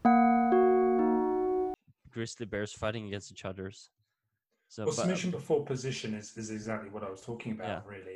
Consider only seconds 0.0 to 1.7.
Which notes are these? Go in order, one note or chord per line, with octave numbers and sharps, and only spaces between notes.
A#3 F#5
F#4
D#4
D#4